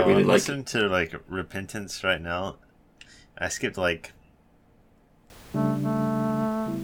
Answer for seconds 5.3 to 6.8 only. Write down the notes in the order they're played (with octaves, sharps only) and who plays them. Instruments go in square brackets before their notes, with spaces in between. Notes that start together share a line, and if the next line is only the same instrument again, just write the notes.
[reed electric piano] C#3 G3 D4 [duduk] A3
[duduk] A3
[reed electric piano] C#3 G3 B3 E4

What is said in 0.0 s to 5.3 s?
Oh, really I'm liked. listening to like Repentance right now. I skipped like